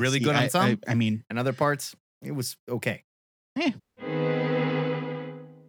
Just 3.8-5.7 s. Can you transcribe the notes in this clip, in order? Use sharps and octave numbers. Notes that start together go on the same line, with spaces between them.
D#3 B3 C4 G#4 B4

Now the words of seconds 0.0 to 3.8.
really see, good on I- some, I, I mean, and other parts it was okay. eh,